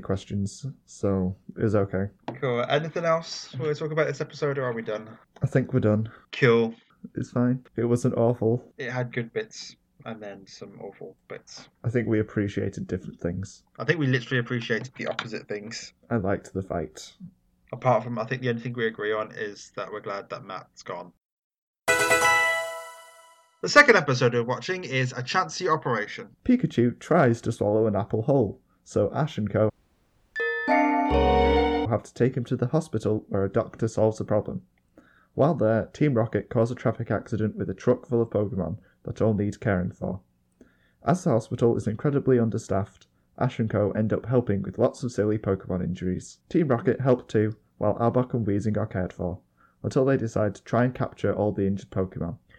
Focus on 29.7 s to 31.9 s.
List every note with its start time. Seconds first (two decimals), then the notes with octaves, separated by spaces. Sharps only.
30.36 A#4 A6
30.68 C4 D4 D#5 F5 A5 C#7
31.10 C#2 B3 G#4 A#4 C#5 F#5
31.45 D4